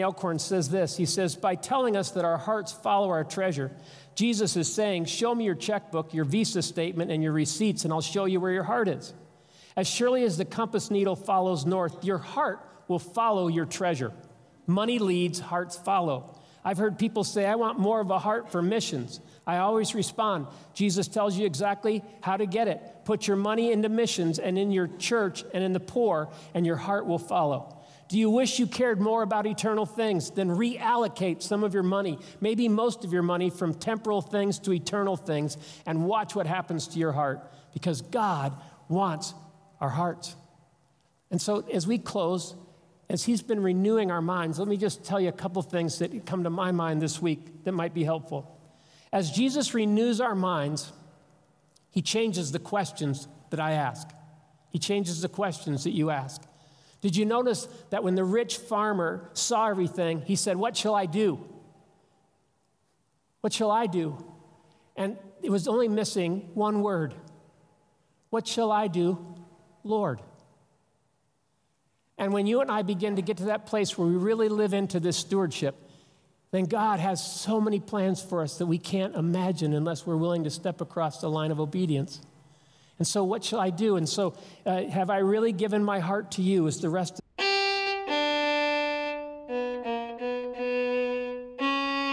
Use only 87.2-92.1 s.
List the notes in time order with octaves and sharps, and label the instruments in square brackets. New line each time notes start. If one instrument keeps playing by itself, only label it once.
[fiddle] G4
D4
B3
A#3
B3
B3
C#4